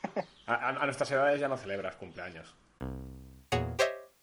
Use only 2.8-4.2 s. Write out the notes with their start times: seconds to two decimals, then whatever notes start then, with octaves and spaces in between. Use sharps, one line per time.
2.81 C2
3.52 E2 A#2 F#4 G#4 C#5 C#7
3.79 G4 C5 C#5 D#5 E5